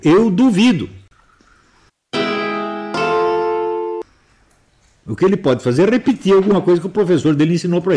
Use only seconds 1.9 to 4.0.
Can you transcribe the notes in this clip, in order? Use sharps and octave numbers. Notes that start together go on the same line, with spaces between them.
G#3 E4 G5
F4 A4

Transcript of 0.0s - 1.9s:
Eu duvido.